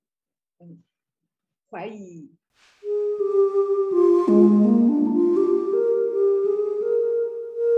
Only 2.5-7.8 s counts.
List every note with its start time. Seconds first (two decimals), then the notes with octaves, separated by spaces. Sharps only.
2.83 G#4
3.20 G4
3.92 F4
4.28 G#3
4.64 A#3
4.89 D4
5.07 D#4
5.13 F4
5.37 G4
5.55 G4
5.73 A#4
6.09 G4
6.46 G#4
6.82 A#4
7.54 A#4